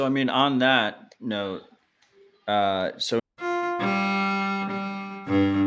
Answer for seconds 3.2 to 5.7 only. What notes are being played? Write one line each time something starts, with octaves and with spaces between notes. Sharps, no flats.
F4
G3
G3
G2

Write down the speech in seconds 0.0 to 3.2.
I mean, on that note, uh, so